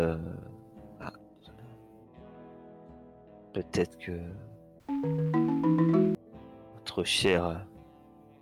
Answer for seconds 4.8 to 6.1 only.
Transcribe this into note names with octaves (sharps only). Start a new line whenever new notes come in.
C#4
D#3
D#3
A#3 E4
C#4
E3 D#4
E3 E4
E4
G#3 F#4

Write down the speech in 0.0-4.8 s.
euh, ah, peut-être que